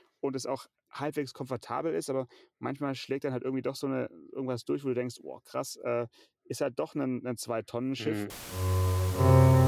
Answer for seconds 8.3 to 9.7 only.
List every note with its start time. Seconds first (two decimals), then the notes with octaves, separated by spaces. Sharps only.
8.50 F#2
9.12 F#2 C3